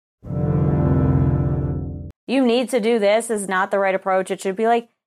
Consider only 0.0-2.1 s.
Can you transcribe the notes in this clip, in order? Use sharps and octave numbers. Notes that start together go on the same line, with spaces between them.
F1 C2 D3